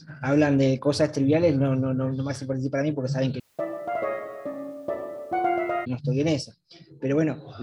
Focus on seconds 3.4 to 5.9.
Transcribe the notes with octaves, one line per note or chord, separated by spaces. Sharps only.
E4 D5 E5
F5
E5
G#4 C#5 D#5
C#4 D5
F#4 A4 C#5 D5 E5
F4 F#5
F5
E5
D#5 F5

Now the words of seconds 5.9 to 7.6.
no estoy en eso. Pero bueno,